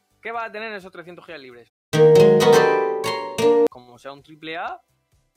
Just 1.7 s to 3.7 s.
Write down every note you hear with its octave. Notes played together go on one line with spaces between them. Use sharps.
D#3 A#3
F#3 G#3
B3 F#4 A#4 B4 D#5
G4 A4 B4 C5 D5 D#5
C#5 A#5 C6
A#3 D4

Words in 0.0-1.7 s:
¿Qué va a tener esos 300 gigas libres?